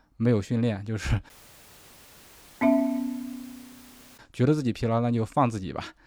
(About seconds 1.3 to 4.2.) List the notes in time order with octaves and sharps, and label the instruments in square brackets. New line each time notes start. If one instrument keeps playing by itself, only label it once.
[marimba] B3 C#4 E5